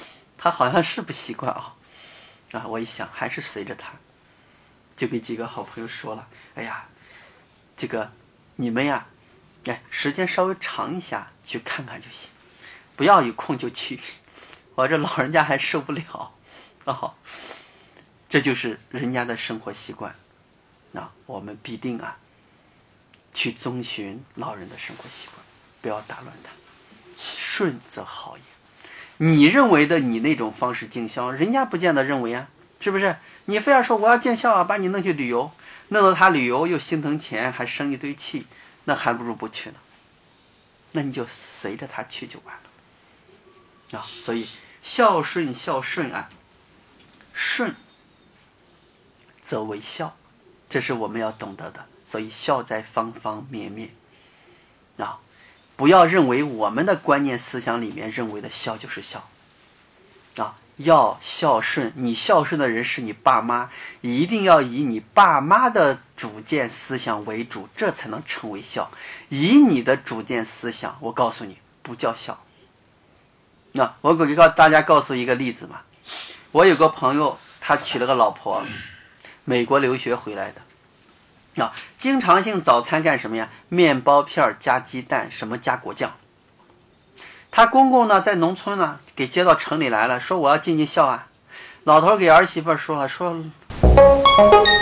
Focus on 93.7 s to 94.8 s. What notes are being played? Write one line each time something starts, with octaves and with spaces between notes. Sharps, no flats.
B1
C#4
C#6
G#3
G#4
A#6